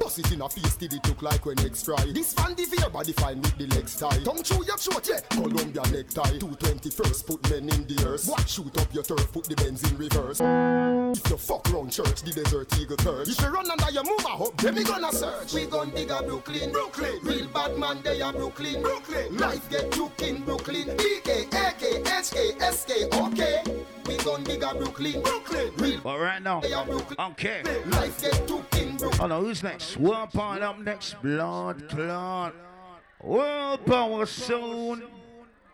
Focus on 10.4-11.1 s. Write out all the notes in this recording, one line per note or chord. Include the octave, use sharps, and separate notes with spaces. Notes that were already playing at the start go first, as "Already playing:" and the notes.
Already playing: E3 B3